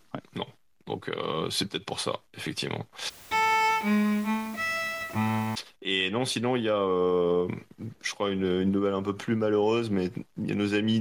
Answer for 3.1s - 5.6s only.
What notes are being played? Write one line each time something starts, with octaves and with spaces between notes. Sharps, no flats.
A4
G#3
A3
E5
A2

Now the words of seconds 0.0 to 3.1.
Ouais. Non. Donc euh, c'est peut-être pour ça, effectivement.